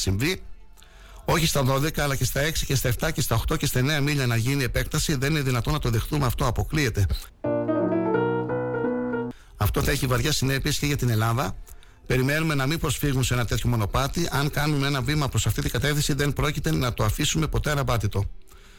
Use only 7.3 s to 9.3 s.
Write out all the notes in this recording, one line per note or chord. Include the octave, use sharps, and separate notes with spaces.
A#2 D4
D#4
D4
F#3 D#4
E4
A4
B1 A#4
B1 B4
A#4
B2 B4
A#4